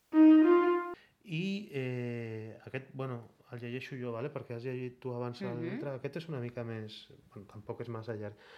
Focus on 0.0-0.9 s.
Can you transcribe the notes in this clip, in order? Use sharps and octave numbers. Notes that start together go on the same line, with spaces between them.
D#4
F4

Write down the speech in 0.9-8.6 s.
i eh, aquest, bueno, el llegeixo jo, ¿vale? perquè has llegit tu abans Mhm. l'altre, aquest és una mica més, bueno, tampoc és massa llarg.